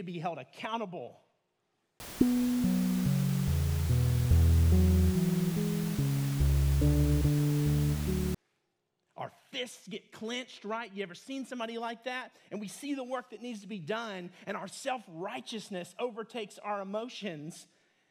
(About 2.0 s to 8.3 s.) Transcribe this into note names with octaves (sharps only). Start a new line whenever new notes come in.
B3
F#3
C#3
E2
B2
E2
F#3
E3
G#3
C#3
C#2
D3
D3
D2
F#3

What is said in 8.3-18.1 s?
Our fists get clenched, right? You ever seen somebody like that? And we see the work that needs to be done, and our self righteousness overtakes our emotions